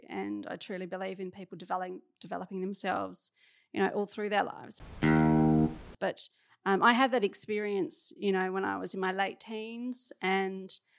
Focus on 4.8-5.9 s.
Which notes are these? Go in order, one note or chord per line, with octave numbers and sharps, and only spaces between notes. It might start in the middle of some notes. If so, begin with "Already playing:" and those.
D#2